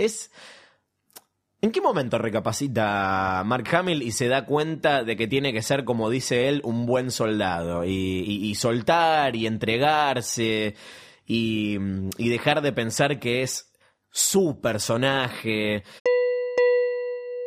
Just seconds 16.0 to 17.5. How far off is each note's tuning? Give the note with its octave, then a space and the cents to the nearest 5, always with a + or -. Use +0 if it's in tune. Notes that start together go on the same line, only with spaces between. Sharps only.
B4 +0
B4 -10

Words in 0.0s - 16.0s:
es... ¿En qué momento recapacita Mark Hamill y se da cuenta de que tiene que ser, como dice él, un buen soldado? Y, y- y soltar y entregarse y, y dejar de pensar que es su personaje.